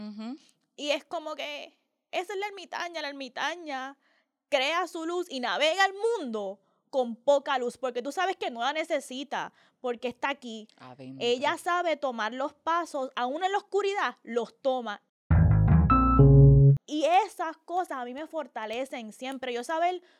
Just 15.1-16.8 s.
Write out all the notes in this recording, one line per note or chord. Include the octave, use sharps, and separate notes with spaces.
G#1 E2
G#1
D#2 E3 F#3
A#1 A#2 C4 E6
C#3